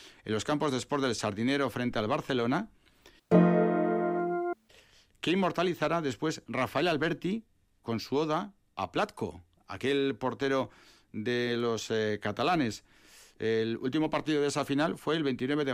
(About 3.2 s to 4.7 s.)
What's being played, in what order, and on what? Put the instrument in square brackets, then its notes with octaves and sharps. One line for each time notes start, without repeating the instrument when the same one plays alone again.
[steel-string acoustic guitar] F3 G#4 B4 [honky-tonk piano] A3 D#4 [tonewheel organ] F4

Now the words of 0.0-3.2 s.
en los campos de Sport del Sardinero frente al Barcelona,